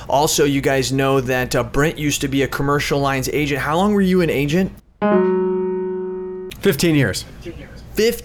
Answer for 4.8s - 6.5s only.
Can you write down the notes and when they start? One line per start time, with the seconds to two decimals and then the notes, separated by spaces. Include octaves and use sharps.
5.02 G#3
5.12 F#3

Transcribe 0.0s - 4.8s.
Also, you guys know that uh, Brent used to be a commercial lines agent. How long were you an agent?